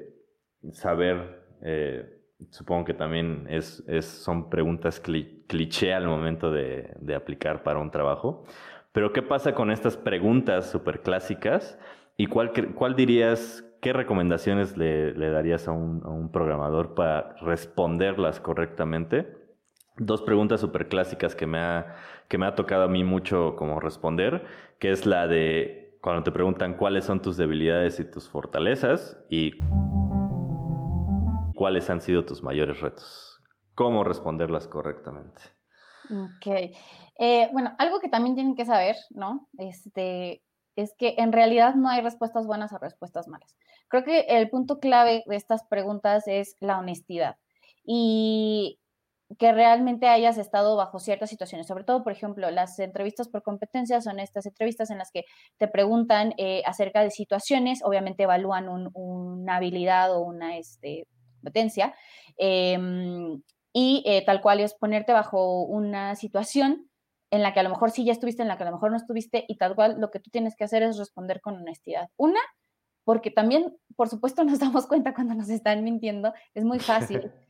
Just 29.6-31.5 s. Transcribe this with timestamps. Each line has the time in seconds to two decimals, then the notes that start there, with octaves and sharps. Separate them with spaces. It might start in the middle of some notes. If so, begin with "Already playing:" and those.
Already playing: E2 D3
29.72 F2 G3
29.92 G3
30.01 C3
30.11 G3
30.30 C3 F3
30.49 E3
30.59 C3
30.69 E3
30.88 E2 F3
31.08 G3
31.18 E2 A#3
31.27 A3